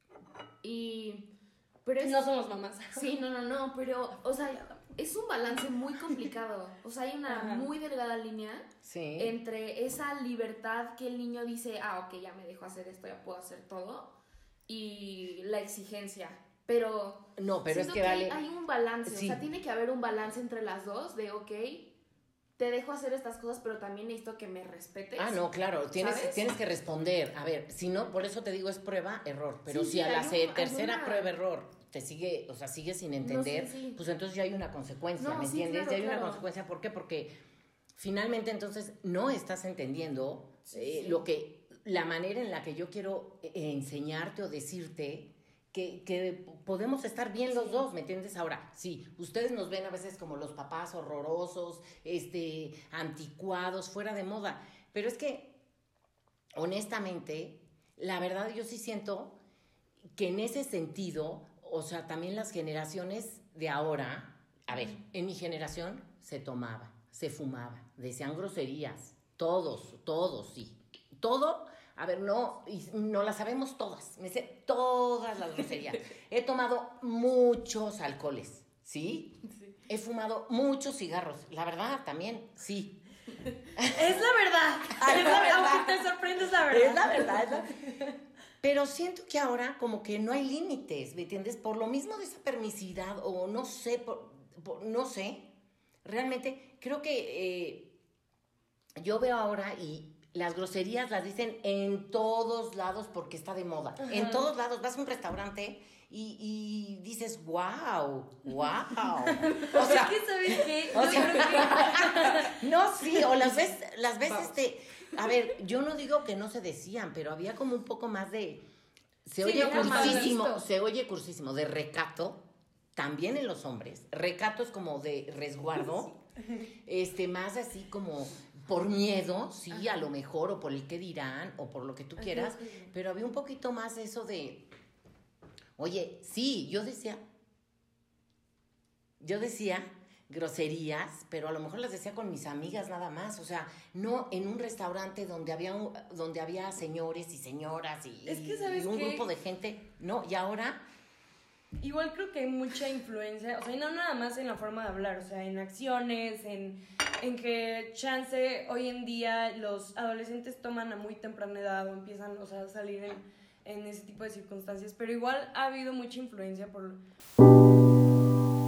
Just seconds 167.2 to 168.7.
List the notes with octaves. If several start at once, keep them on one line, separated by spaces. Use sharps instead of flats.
B2 B3 D4 G4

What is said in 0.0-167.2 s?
Y. Pero es. No somos mamás. Sí, no, no, no, pero, o sea, es un balance muy complicado. O sea, hay una Ajá. muy delgada línea Sí. entre esa libertad que el niño dice, ah, ok, ya me dejo hacer esto, ya puedo hacer todo, y la exigencia. Pero. No, pero es siento que vale. hay, hay un balance. Sí. O sea, tiene que haber un balance entre las dos de, ok, te dejo hacer estas cosas, pero también necesito que me respetes. Ah, no, claro, tienes, ¿Sabes? tienes que responder. A ver, si no, por eso te digo es prueba, error. Pero Sí, si sí, a la tercera alguna- prueba, error, te sigue, o sea, sigue sin entender, sí. pues entonces ya hay una consecuencia, No, ¿me entiendes? claro, ya hay una consecuencia. ¿Por qué? Porque finalmente entonces no estás entendiendo eh, lo que, la manera en la que yo quiero eh, enseñarte o decirte. Que, que podemos estar bien los dos, ¿me entiendes? Ahora, sí, ustedes nos ven a veces como los papás horrorosos, este, anticuados, fuera de moda, pero es que honestamente, la verdad yo sí siento que en ese sentido, o sea, también las generaciones de ahora, a ver, en mi generación se tomaba, se fumaba, decían groserías, todos, todos, sí, todo, a ver, no, y no las sabemos todas, me sé todas las groserías. He tomado muchos alcoholes, ¿sí? He fumado muchos cigarros, la verdad también, sí. Es la verdad. Es la verdad. Aunque la verdad. Es la verdad. es la- Pero siento que ahora como que no hay límites, ¿me entiendes? Por lo mismo de esa permisividad o no sé, por- por- no sé. Realmente creo que eh, yo veo ahora y las groserías las dicen en todos lados porque está de moda. En todos lados vas a un restaurante y, y dices, wow, wow. O sea, es que, ¿sabes qué? o sea, que- no, sí, o las ves, las ves, Vamos. este, a ver, yo no digo que no se decían, pero había como un poco más de, se Sí, oye cursísimo, se oye cursísimo, de recato, también en los hombres, recato es como de resguardo, este, más así como por miedo, sí, a lo mejor, o por el que dirán, o por lo que tú quieras, pero había un poquito más eso de, oye, sí, yo decía, yo decía groserías, pero a lo mejor las decía con mis amigas nada más, o sea, no en un restaurante donde había un- donde había señores y señoras y, Es que, y ¿sabes un qué? grupo de gente, no, y ahora Igual creo que hay mucha influencia, o sea, y no nada más en la forma de hablar, o sea, en acciones, en, en que chance hoy en día los adolescentes toman a muy temprana edad o empiezan, o sea, a salir en, en ese tipo de circunstancias, pero igual ha habido mucha influencia por,